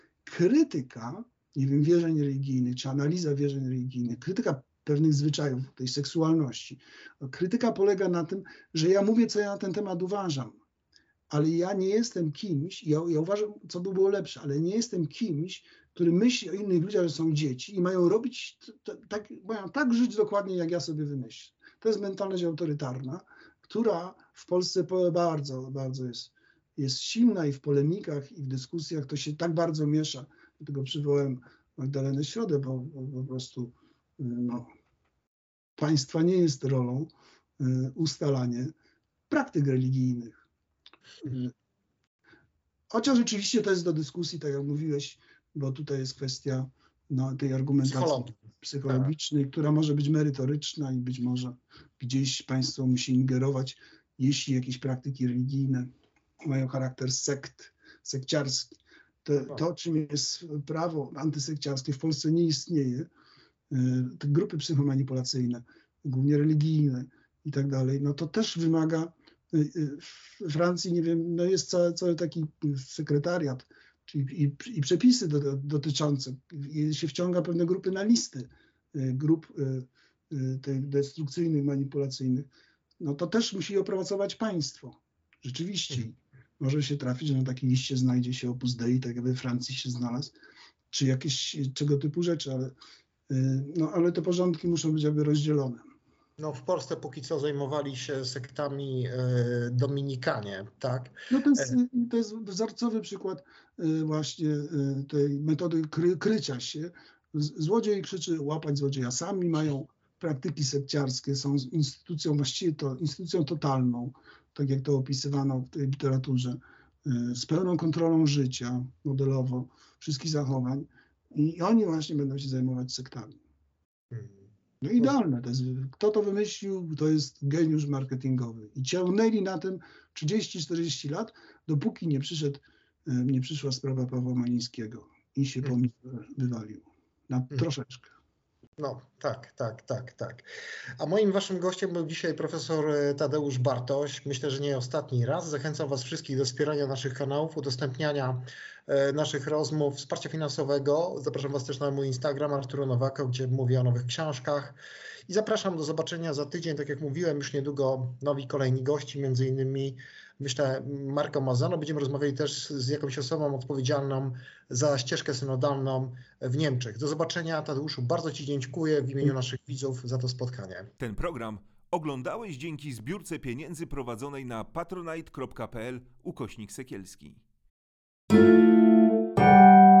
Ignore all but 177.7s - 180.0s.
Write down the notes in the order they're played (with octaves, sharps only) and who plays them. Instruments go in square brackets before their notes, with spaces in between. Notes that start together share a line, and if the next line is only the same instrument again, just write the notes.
[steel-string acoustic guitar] A3 E4 F4
[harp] G3 F#5 [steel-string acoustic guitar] G5